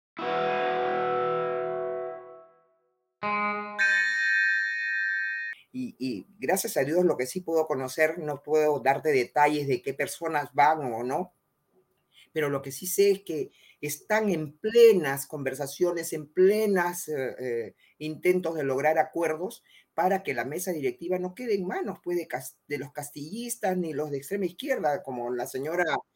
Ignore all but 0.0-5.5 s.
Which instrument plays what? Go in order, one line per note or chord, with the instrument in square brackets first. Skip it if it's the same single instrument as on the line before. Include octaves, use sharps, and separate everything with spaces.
[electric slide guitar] E4 F#4 B4
[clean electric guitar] G#3
[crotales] G6 A6 A#6 C#7 D#7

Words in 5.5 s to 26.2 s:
y, y, gracias a Dios lo que sí puedo conocer, no puedo darte detalles de qué personas van o no, pero lo que sí sé es que están en plenas conversaciones, en plenas eh, eh, intentos de lograr acuerdos para que la mesa directiva no quede en manos pues, de, los castillistas ni los de extrema izquierda, como la señora,